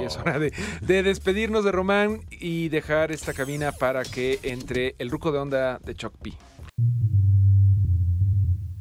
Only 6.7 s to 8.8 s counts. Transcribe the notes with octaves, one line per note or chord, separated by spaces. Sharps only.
A#2
G#2
G2
G2
F2
G2
G2
F2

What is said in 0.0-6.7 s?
ya es hora de, de despedirnos de Román y esta cabina para que entre el ruco de onda de Chuck P.